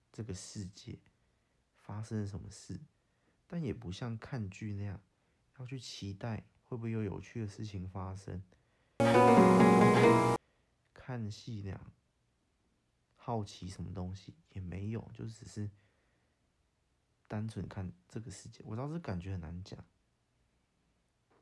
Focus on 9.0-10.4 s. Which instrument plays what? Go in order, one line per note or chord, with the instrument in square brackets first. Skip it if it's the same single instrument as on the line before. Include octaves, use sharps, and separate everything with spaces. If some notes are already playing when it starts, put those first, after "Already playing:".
Already playing: [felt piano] A#2 [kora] C#4
[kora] B3 [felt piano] F#4
[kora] A#3
[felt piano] F#3 [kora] G#3
[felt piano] A#2 [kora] G#3
[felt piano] B2 [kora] G#3
[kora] G#3
[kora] A#3 [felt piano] E4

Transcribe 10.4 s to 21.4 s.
看戏那样，好奇什么东西也没有，就只是单纯看这个世界。我倒是感觉很难讲，